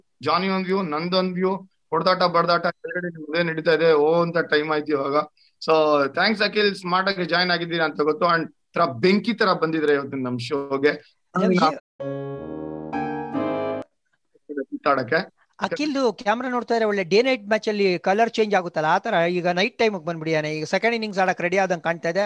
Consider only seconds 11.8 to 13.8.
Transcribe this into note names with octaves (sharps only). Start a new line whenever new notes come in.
C#3 C#4
D#2
D3 A#3 G5 G#5
G#2 D#3 C4 E4 G#4 C5 D5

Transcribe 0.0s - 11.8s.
ಜಾನಿ ಒಂದ್ ವ್ಯೂ ನಂದೊಂದ್ ವ್ಯೂ ಹೊಡೆದಾಟ ಬಡದಾಟ ಎರಡೇ ಮುಂದೆ ನಡೀತಾ ಇದೆ. ಓ ಅಂತ ಟೈಮ್ ಆಯ್ತು ಇವಾಗ. ಸೊ ಥ್ಯಾಂಕ್ಸ್ ಅಖಿಲ್ ಸ್ಮಾರ್ಟ್ ಆಗಿ ಜಾಯ್ನ್ ಆಗಿದ್ದೀರಾ ಅಂತ ಗೊತ್ತು. ಅಂಡ್ ತರ ಬೆಂಕಿ ತರ ಬಂದಿದ್ರೆ ಇವತ್ತು ನಮ್ ಶೋಗೆ